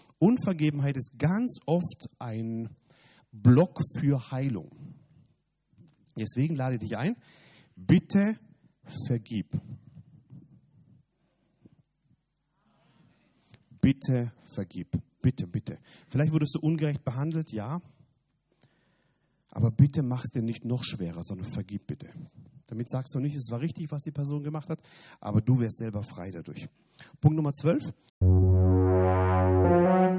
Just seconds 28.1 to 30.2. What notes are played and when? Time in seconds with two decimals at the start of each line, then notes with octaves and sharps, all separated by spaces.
28.21 F#2
28.42 F#2
29.64 F3
29.85 F#3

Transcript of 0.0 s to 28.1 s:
Unvergebenheit ist ganz oft ein Block für Heilung. Deswegen lade ich dich ein, bitte vergib. Bitte vergib. Bitte, bitte. Vielleicht wurdest du ungerecht behandelt, ja. Aber bitte mach es dir nicht noch schwerer, sondern vergib bitte. Damit sagst du nicht, es war richtig, was die Person gemacht hat, aber du wärst selber frei dadurch. Punkt Nummer 12,